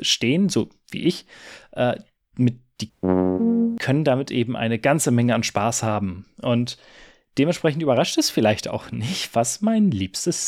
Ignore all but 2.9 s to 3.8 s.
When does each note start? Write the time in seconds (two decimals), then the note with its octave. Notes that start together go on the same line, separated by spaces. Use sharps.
3.03 F#2
3.39 A#3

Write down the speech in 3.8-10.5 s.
können damit eben eine ganze Menge an Spaß haben. Und Dementsprechend überrascht es vielleicht auch nicht, was mein liebstes